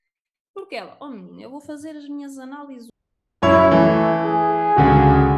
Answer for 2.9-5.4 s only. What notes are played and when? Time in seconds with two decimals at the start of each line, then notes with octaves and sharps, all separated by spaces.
3.43 F#2 E4 C#5
3.71 E3 A3
4.25 G#4
4.76 C#2 D3 F#4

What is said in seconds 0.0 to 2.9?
Porque ela, oh menina, eu vou fazer as minhas análises